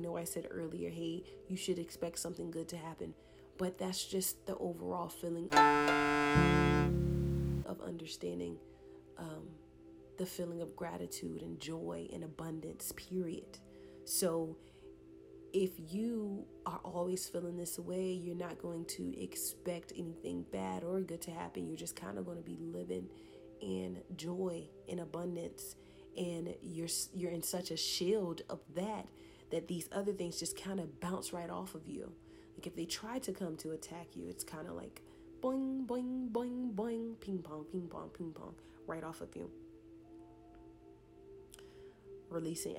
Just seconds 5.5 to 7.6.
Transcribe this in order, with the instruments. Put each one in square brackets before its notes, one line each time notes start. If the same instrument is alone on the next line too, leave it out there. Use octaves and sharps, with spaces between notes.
[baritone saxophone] D3 [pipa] A4 F#5
[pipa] F5
[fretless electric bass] C#2 F3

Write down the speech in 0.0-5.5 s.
know I said earlier, hey, you should expect something good to happen, but that's just the overall feeling